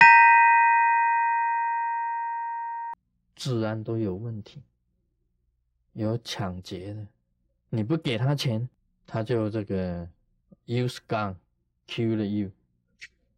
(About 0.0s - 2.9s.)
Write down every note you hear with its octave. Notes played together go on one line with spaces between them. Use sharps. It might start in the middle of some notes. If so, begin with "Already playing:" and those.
A#5 G6 A#6 B6 D#7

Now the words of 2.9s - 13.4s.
治安都有问题。有抢劫的，你不给他钱，他就这个 use gun kill you